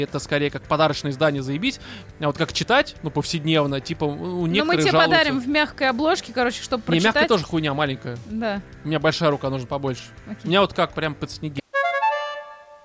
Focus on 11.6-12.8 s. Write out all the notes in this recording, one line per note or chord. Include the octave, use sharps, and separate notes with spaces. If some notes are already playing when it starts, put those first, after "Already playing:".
C#5
F5
C#5
A5
D5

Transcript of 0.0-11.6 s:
Это скорее как подарочное издание заебись. А вот как читать, ну, повседневно, типа у Но мы некоторых тебе жалуются. подарим в мягкой обложке, короче, чтобы Не, прочитать. мягкая тоже хуйня маленькая. Да. У меня большая рука, нужно побольше. Окей. У меня вот как прям под снеги.